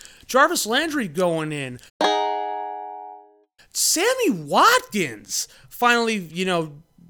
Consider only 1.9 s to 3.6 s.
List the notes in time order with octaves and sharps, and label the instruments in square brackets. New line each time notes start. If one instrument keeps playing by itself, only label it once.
[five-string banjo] D#4 G#4 [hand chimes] F#5 G#5 A#5